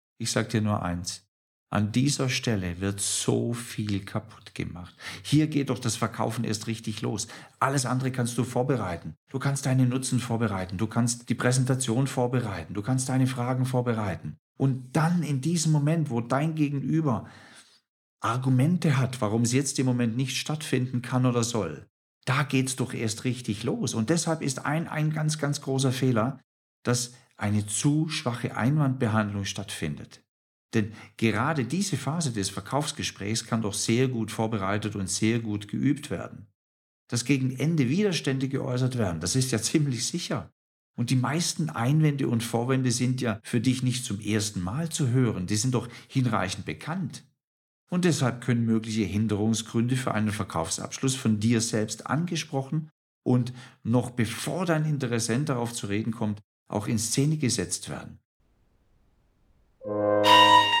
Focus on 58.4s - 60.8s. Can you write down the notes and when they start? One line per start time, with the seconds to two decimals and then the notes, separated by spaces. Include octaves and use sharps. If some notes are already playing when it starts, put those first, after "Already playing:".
59.84 G#2 B4 C5
60.26 A#5 B5